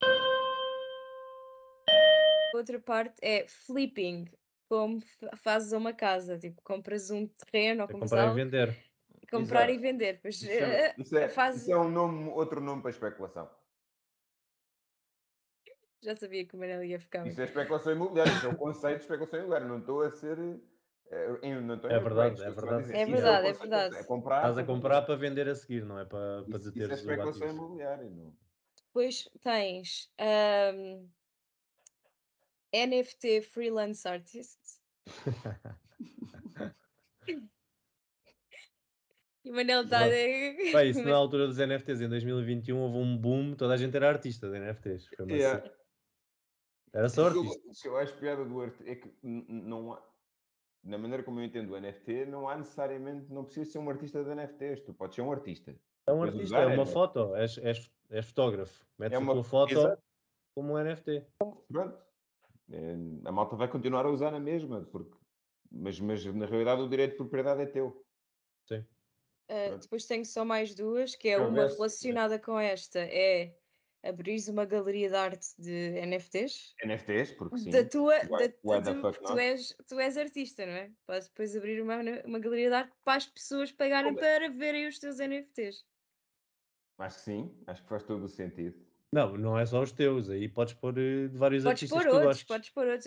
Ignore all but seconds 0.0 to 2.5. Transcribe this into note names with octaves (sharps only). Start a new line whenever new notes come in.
C5
D#5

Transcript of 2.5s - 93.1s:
outra parte é flipping, como fa- fazes uma casa, tipo, compras um terreno ou É como comprar e tal, vender. comprar e Exato. vender. Pois, Isso é, eh, isso é- faz- isso é um nome, outro nome para especulação. já sabia que o Manel ia ficar. Isso é especulação imobiliária, isso é o conceito de especulação imobiliária. Não estou a ser. Em- Não estou É verdade, é estou a verdade. dizer, É verdade, é conceito, verdade. É comprar, Estás a comprar para vender a seguir, não é para, para Isso, isso é especulação imobiliária. Não. Depois tens ahm, NFT freelance artists. e Manel está. Pá, isso na altura dos NFTs, em 2021, houve um boom, toda a gente era artista de NFTs. Foi Yeah. Era só O que eu- artista. O que eu acho piada do arte é que não há, na maneira como eu entendo o NFT, não há necessariamente, não precisa ser um artista de NFTs, tu podes ser um artista. É um artista, usar é uma é- foto, és, és, és fotógrafo. Metes É uma- a tua foto Exato. como um NFT. Pronto. É, a malta vai continuar a usar a mesma, porque, mas, mas na realidade o direito de propriedade é teu. Sim. Uh, depois tenho só mais duas, que é uma relacionada com esta, é abrir uma galeria de arte de NFTs. NFTs, porque sim. Da tua, Why- da, tu, tu, és, tu és artista, não é? Podes depois abrir uma, uma galeria de arte para as pessoas pagarem Como para verem os teus NFTs. Acho que sim, acho que faz todo o sentido. Não, não é só os teus, aí podes pôr eh, de vários Podes artistas pôr que tu outros, podes pôr outros.